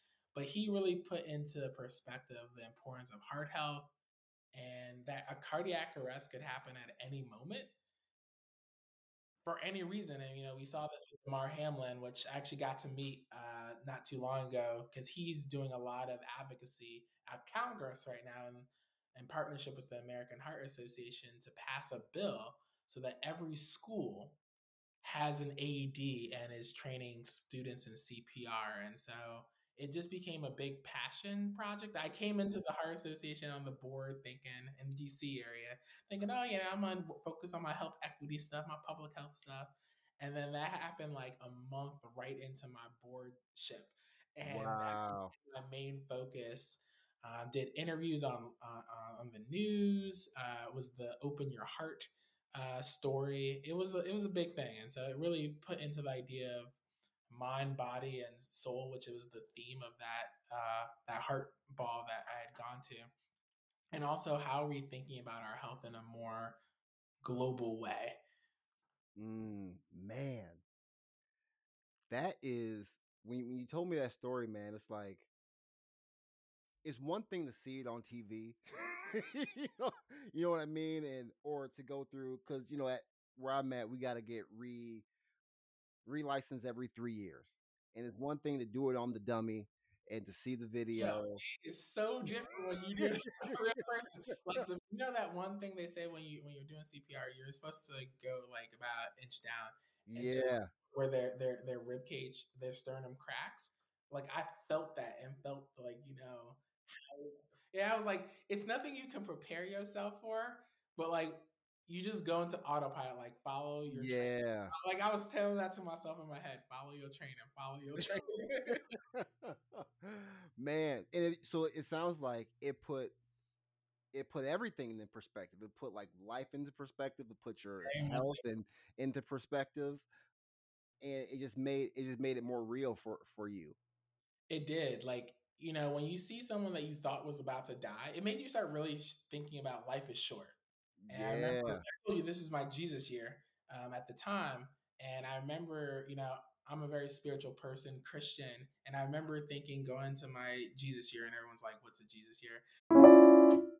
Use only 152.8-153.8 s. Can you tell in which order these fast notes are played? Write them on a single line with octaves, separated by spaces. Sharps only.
E4 C#4 F4 D5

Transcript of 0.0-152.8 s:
But he really put into perspective the importance of heart health and that a cardiac arrest could happen at any moment for any reason. And, you know, we saw this with Damar Hamlin, which I actually got to meet uh, not too long ago because he's doing a lot of advocacy at Congress right now in, in partnership with the American Heart Association to pass a bill so that every school has an AED and is training students in CPR. And so it just became a big passion project. I came into the Heart Association on the board thinking in DC area, thinking, oh, yeah, I'm on focus on my health equity stuff, my public health stuff. And then that happened like a month right into my boardship. And wow. my main focus. Um, did interviews on uh, on the news. Uh, was the Open Your Heart uh, story. It was a, it was a big thing, and so it really put into the idea of mind, body, and soul, which was the theme of that uh, that heart ball that I had gone to, and also how are we thinking about our health in a more global way? Mm, man, that is when when you told me that story, man. It's like it's one thing to see it on TV, you know, you know what I mean, and or to go through because you know at where I'm at, we got to get re relicense every three years. And it's one thing to do it on the dummy and to see the video. It's so different when you do it real person. Like the, you know that one thing they say when you when you're doing CPR, you're supposed to go like about inch down. Yeah. Where their their their rib cage, their sternum cracks. Like I felt that and felt like you know, how, yeah. I was like, it's nothing you can prepare yourself for, but like you just go into autopilot, like follow your yeah. Training. Like I was telling that to myself in my head, follow your training, follow your training. Man, and it, so it sounds like it put it put everything in perspective. It put like life into perspective. It put your health and into perspective, and it just made it just made it more real for for you. It did. Like you know, when you see someone that you thought was about to die, it made you start really thinking about life is short and yeah. I remember I told you this is my Jesus year um, at the time. And I remember, you know, I'm a very spiritual person, Christian, and I remember thinking going to my Jesus year, and everyone's like, "What's a Jesus year?"